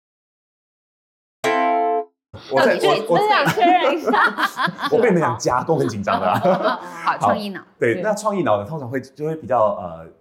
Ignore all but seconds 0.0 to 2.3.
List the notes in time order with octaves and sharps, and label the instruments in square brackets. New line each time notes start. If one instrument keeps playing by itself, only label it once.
[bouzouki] C4 E4 A4 F5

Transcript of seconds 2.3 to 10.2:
我 再我我想确认一下。我跟你们讲，加都很紧张的。好，创意脑。对，那创意脑呢，通常会就会比较呃。